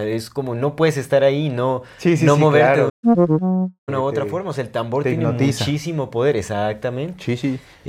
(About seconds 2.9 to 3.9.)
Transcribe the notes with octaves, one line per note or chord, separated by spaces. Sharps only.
A#3
F3
D#3
F#3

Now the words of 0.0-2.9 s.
es como no puedes estar ahí y no, Sí, sí, no sí, moverte claro, de